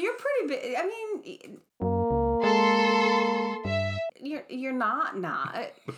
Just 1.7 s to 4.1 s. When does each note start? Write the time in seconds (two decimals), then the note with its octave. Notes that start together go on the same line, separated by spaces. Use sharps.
1.82 F#2 A#3
2.11 C#2
2.44 G#3 A4 C6
3.65 G2 E5